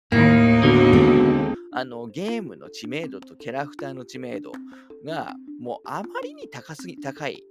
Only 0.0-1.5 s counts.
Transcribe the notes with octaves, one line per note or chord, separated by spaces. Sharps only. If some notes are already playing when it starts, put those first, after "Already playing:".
D#2 A2 D#3 A#3 D#4
B2 D3
G#3 C4 A4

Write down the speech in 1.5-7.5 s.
あの、ゲームの知名度とキャラクターの知名度が、もうあまりに高すぎ、高い。